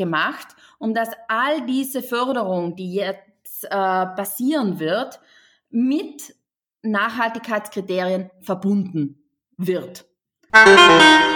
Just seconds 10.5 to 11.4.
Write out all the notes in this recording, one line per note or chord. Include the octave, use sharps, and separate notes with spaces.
A3
G3
F4
E3
D#4